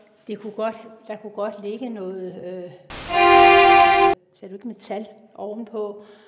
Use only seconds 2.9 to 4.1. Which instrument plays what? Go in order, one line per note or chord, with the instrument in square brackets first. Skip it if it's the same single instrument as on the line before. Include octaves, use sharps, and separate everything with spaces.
[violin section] F4 G4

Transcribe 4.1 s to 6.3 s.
sagde du ikke metal ovenpå.